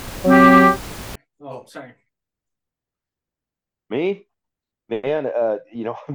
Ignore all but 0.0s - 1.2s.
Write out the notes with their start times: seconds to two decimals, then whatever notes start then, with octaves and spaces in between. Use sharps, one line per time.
0.22 F#3
0.27 C4
0.31 G4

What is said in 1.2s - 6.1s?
Oh, sorry. Me, man, uh, you know,